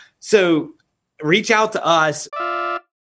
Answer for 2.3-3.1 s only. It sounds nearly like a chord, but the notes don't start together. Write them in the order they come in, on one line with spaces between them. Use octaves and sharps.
D5 E5 F4